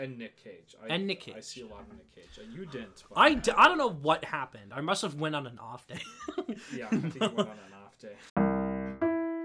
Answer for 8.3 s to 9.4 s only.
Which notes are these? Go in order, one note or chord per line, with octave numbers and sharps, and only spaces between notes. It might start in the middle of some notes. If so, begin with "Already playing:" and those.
C2
E4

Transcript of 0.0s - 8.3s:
And Nick Cage. I, And Nick Cage. I see a lot of Nick Cage. You didn't. But I, d- I don't know what happened. I must have went on an off day, Yeah, I think you went on an off day.